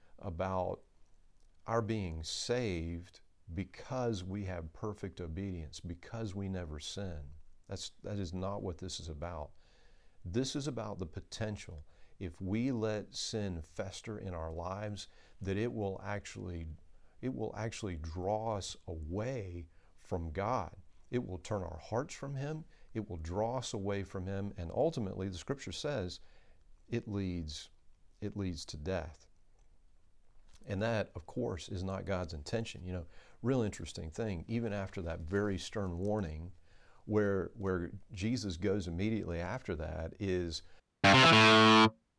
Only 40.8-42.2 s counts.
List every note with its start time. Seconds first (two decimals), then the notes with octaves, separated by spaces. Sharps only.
41.04 G2
41.14 C3
41.23 E3
41.32 A2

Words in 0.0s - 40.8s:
about our being saved because we have perfect obedience, because we never sin. That's, that is not what this is about. This is about the potential. If we let sin fester in our lives, that it will actually it will actually draw us away from God. It will turn our hearts from Him, it will draw us away from Him, and ultimately, the Scripture says, it leads, it leads to death. And that, of course, is not God's intention. You know, real interesting thing, even after that very stern warning, where, where Jesus goes immediately after that, is